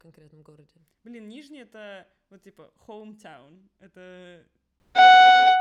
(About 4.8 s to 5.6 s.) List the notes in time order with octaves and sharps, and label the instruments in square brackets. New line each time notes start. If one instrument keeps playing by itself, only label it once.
[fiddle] F#5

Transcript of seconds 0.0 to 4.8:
конкретном городе. Блин, Нижний— это вот типа hometown. Это